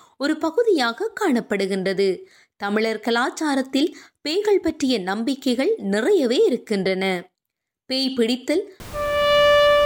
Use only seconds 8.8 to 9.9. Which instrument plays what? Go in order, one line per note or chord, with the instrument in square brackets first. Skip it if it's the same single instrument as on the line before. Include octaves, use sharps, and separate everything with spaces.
[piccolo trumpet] D5